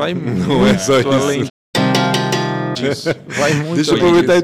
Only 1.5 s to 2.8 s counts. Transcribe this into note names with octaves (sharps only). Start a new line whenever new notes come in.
C3 D#3 F3 G3 D#4
F3
F3
F3